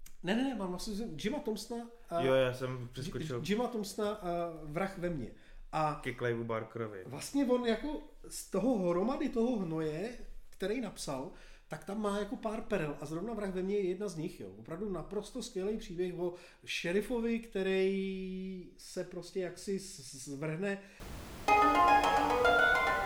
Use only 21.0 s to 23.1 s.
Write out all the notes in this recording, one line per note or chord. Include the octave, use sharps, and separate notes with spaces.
G#4
D4
F4
G#5
F#3
D4
B3
F5
F#5
C6
G3